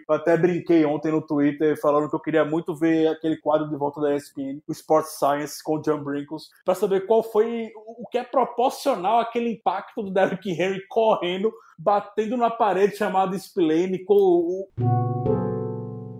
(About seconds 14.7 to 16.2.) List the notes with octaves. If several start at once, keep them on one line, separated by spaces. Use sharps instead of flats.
A#2 C#3 B3 F#4
F#3 B3 G#4 A4 C5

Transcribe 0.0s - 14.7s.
Eu até brinquei ontem no Twitter falando que eu queria muito ver aquele quadro de volta da ESPN, o Sports Science com o John Brinkles, para saber qual foi o que é proporcional aquele impacto do Derrick Henry correndo batendo na parede chamada Splane, o,